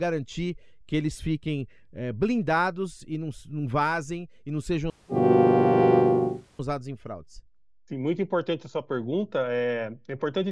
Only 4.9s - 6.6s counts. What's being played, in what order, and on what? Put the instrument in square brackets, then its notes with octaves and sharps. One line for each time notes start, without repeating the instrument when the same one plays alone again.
[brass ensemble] G1 B2 F3 A#3 F#4 G4